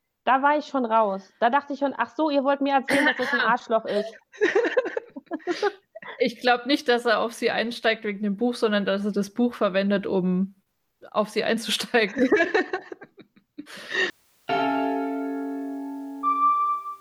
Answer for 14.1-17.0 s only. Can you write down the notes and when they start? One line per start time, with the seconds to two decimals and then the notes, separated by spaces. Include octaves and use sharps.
14.49 C#4 G4 A4 E5 F5 G#5
16.23 D6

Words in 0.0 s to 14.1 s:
Da war ich schon raus. Da dachte ich schon, ach so, ihr wollt mir erzählen, dass das ein Arschloch ist. Ich glaube nicht, dass er auf sie einsteigt wegen dem Buch, sondern dass er das Buch verwendet, um auf sie einzusteigen.